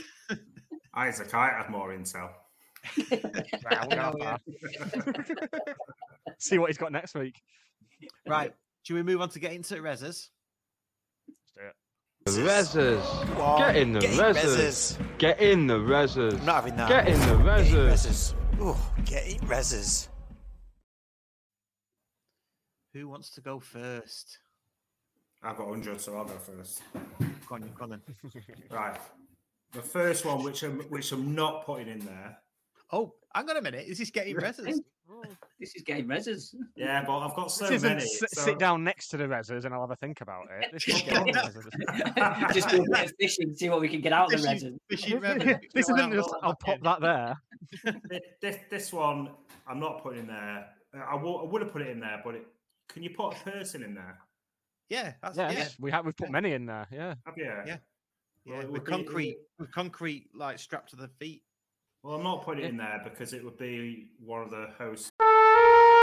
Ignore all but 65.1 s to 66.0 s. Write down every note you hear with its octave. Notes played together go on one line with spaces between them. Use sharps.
A4
A#4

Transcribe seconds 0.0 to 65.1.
Isaac, I have more intel. Right, we'll Yeah. See what he's got next week. Right, should we move on to get into reses? Let's do it. The reses. Get in the get reses. reses. Get in the reses. I'm not having that. Get in the Get reses. reses. Oh, get in reses. Who wants to go first? I've got 100, so I'll go first. Go on, go on then. Right. The first one, which I'm, which I'm not putting in there. Oh, hang on a minute. This is this getting reses? This is getting reses. Yeah, but I've got so This isn't many. s- so- sit down next to the reses and I'll have a think about it. This is getting reses. Just do a bit of fishing, see what we can get out of the Fishing- reses. fishing this isn't just I'll pop that there. Thi- this, this one, I'm not putting in there. Uh, I wo- I would have put it in there, but it, can you put a person in there? Yeah, that's Yeah, yeah. we have we've put many in there. Yeah. Have you? Yeah. Well, Yeah, it with would be- concrete, with concrete like strapped to the feet. Well, I'm not putting it in there because it would be one of the hosts